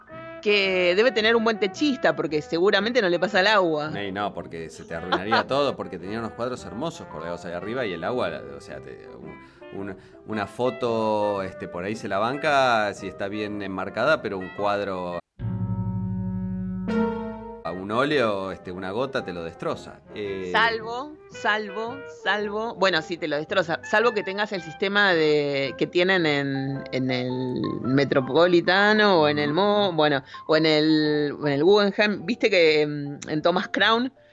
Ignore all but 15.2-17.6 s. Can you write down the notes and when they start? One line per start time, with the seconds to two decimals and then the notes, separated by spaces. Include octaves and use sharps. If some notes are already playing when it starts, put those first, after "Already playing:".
15.39 G#1 A#2 F3 F#3
16.88 A3 A#4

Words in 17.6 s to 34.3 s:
a un óleo, este, una gota te lo destroza. Eh, Salvo, salvo, salvo. Bueno, sí, te lo destroza. Salvo que tengas el sistema de que tienen en, en el Metropolitano o en el Mo, bueno, o en el, en el Guggenheim. Viste que em, en Thomas Crown